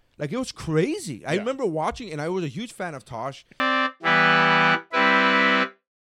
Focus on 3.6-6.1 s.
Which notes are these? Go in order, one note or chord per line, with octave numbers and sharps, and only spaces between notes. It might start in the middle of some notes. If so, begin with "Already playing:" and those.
Already playing: C4 D5
E3 G3 B3 E4 B4
G3 C4 E4 B4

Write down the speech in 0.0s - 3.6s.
Like it was crazy. I Yeah. remember watching, and I was a huge fan of Tosh